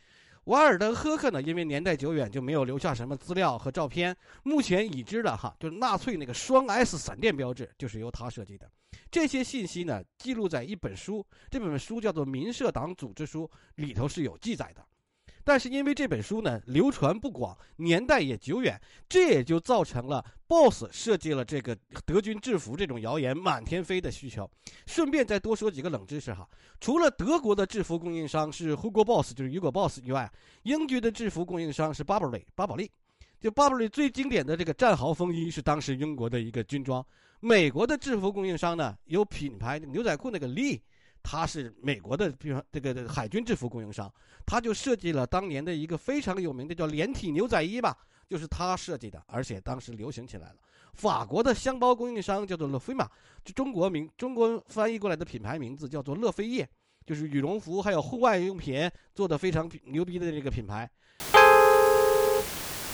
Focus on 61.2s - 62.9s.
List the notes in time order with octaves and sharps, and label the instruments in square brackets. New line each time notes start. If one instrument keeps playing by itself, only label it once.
[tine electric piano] G#4 A4 C5 G#5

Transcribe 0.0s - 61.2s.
瓦尔德赫克呢，因为年代久远，就没有留下什么资料和照片。目前已知的哈，就是纳粹那个双 S 闪电标志，就是由他设计的。这些信息呢，记录在一本书，这本书叫做《民社党组织书》，里头是有记载的。但是因为这本书呢流传不广，年代也久远，这也就造成了 BOSS 设计了这个 德军制服这种谣言满天飞的需求。顺便再多说几个冷知识哈，除了德国的制服供应商是 Hugo Boss，就是雨果 Boss 以外，英军的制服供应商是 Burberry，巴宝莉。就 Burberry 最经典的这个战壕风衣是当时英国的一个军装。美国的制服供应商呢有品牌牛仔裤那个 Lee。他是美国的，比如说这个海军制服供应商，他就设计了当年的一个非常有名的叫连体牛仔衣吧，就是他设计的，而且当时流行起来了。法国的箱包供应商叫做乐飞马，就中国名中国翻译过来的品牌名字叫做乐飞叶，就是羽绒服还有户外用品做的非常牛逼的这个品牌。